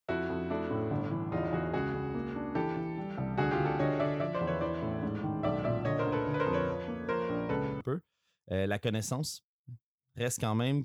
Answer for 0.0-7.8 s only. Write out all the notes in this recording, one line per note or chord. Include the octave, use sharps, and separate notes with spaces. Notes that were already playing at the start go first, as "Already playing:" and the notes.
F2 E4 F#4
F2
A3 D4 E4
A2
G1
E3
E2 D#4 F4
E2 F#4 G#4
C#2 F#4 G#4
C#2
A#3
D4
E3 G4 A4
E3
G3
C2
D2 F#4 G#4
F4 G4
D3
G4 A4
D3 C#5 D#5
D3 D5 E5
F3 D5 E5
C5 D5
E2
B4 C#5
E3 C5 D5
A2
G#2
D#3
B1 D5 E5
A#2 D5 E5
D3 C#5 D#5
A#4 C5
D2
A4 B4
D3
B4
A#4 C5
F2
B4 C#5
F3
A#3
F3 A#4 C5
A#1
C#2 A4 B4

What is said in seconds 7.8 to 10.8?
peu, euh, la connaissance. Reste quand même